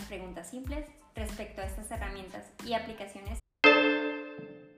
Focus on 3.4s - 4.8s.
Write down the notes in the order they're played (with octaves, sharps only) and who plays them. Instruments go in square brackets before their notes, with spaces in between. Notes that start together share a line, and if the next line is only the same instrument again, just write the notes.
[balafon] D4 A4 D5 [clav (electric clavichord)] C5 A5